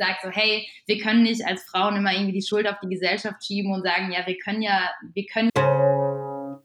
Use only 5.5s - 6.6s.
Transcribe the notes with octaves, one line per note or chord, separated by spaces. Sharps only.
C#3 C5